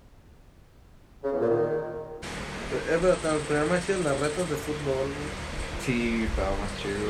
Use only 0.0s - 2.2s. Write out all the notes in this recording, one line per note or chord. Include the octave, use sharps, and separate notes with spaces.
C#3
E2
A#2
D#3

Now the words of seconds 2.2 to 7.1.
No. Eh, el primer mes hacían las retas de fútbol. Sí, estaba más chido.